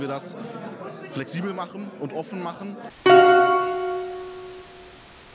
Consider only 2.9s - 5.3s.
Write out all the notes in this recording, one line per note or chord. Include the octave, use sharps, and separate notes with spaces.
F#4 F5